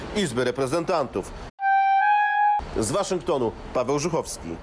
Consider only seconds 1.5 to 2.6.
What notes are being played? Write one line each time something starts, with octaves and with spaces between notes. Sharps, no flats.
G5
G#5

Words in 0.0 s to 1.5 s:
Izby Reprezentantów.